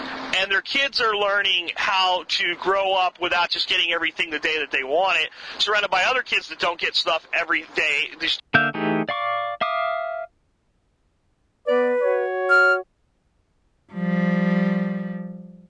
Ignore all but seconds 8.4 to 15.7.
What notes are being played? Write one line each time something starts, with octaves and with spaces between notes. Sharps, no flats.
D3 A#3 E5 F5 G6
E3 A3 D#4 G4 G#4
D5 F5 C#6 D6
E5 F5 D6 D#6
B3 B4 D5
F#4 C#5
F6
F3 G3